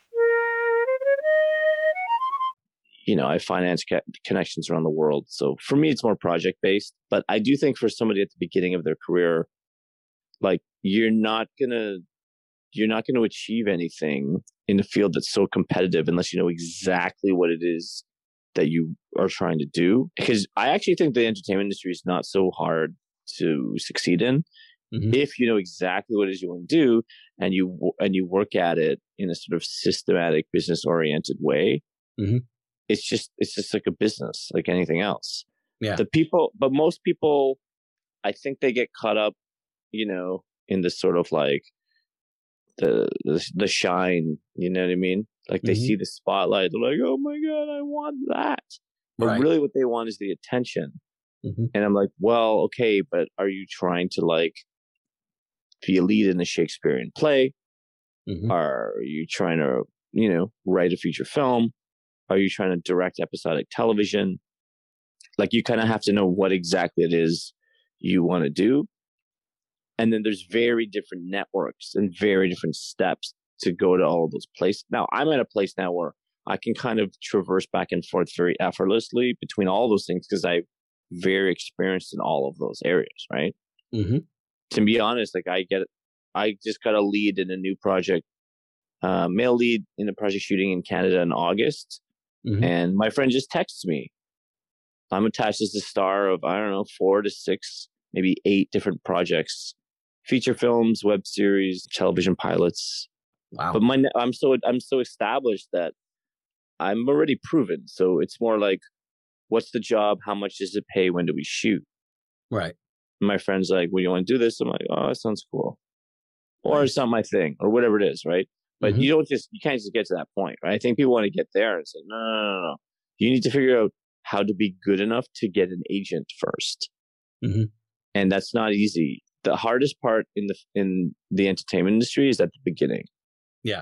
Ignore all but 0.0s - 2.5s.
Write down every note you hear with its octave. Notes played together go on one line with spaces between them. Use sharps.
A#4
C5
C5
C#5
C#5
D#5
F#5
A#5
C6
C#6
C6